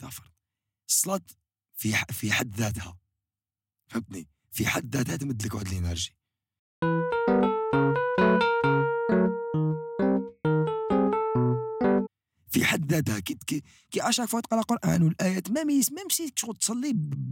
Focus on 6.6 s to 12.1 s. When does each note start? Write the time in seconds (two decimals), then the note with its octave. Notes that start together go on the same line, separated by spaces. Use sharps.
6.82 E3 B4
7.12 A#4
7.28 G3 B3
7.43 A4
7.73 C#3 A#4
7.96 B4
8.18 F#3 A3 B4
8.41 A#4
8.64 C#3 A#4
9.09 F#3 A3
9.54 D#3
9.99 G3 C4
10.45 D#3 A#4
10.67 A4
10.90 G3 C4 G#4
11.13 A4
11.35 B2
11.81 G3 B3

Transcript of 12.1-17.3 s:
في حد ذاتها. كي كي كي à chaque fois تقرأ قرآن والآيات même si ما مشي شغل تصلي